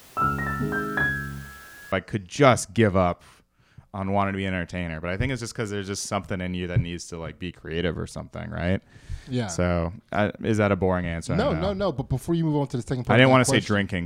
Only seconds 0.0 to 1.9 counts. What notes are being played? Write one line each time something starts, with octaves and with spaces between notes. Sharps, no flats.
E6
C#2 F6
A#6
A6
C3 D#3 G#3
G6
C#2 G#6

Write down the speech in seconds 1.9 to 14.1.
I could just give up on wanting to be an entertainer. But I think it's just because there's just something in you that needs to like be creative or something, right? Yeah. So uh, is that a boring answer? No, no, no. But before you move on to the second part, I didn't want to say drinking